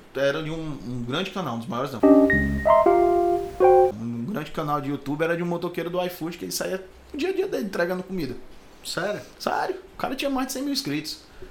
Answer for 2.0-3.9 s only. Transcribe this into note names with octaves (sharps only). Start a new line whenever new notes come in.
C#4 D4 G4 D#5
C#2 A#6
D#5 E5 A#5 C6
F4 G4 F5
F#4 C5 G5